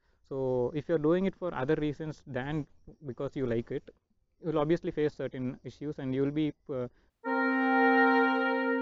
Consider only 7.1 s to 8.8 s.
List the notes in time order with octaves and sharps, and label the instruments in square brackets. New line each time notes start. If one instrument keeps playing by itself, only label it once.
[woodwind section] C4 A#4